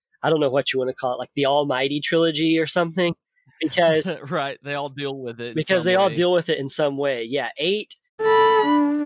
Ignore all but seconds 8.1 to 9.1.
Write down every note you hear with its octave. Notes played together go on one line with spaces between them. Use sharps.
A4 B5
D4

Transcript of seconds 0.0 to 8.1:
I don't know what you want to call it, like the Almighty trilogy or something. Because right, they all deal with it because they way. all deal with it in some way. Yeah, eight